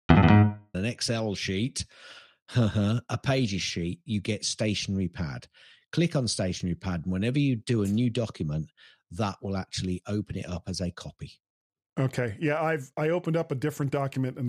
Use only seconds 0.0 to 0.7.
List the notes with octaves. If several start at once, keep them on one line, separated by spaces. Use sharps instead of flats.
E2
G2
E2
G#2